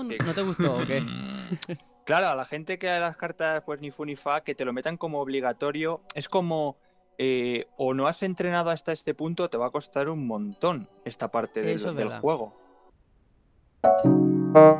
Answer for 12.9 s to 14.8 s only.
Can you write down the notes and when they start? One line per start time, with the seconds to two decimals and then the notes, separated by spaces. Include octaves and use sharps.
13.84 C#5 E5 F#5
14.04 C#3 F#3 D#4
14.55 D#3